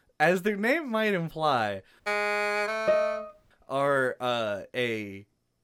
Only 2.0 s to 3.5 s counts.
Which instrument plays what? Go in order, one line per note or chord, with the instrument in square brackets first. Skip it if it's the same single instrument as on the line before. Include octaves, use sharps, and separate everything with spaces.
[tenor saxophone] G#3
A3
[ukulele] D#5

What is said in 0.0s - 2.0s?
as their name might imply,